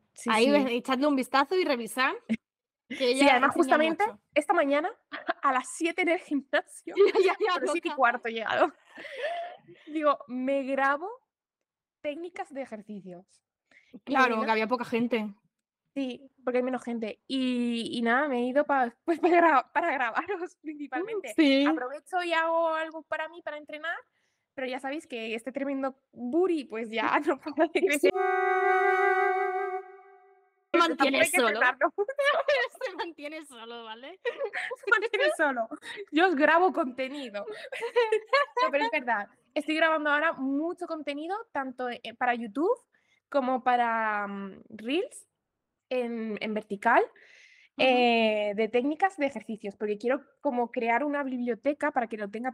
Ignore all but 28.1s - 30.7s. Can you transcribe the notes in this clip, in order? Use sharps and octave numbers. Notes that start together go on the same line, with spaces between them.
F#4 G4 F#5 D#6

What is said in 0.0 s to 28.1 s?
Sí, ahí sí. echadle un vistazo y revisad. Que Sí, además, justamente mucho. esta mañana a las 7 en el gimnasio, Ya, ya, a las 7 y cuarto llegado. Digo, me grabo técnicas de ejercicios. Claro, Elena. que había poca gente. Sí, porque hay menos gente. Y, y nada, me he ido pa- pues, para, gra- para grabaros principalmente. Sí. Aprovecho y hago algo para mí, para entrenar, pero ya sabéis que este tremendo booty, pues ya no para de crecer.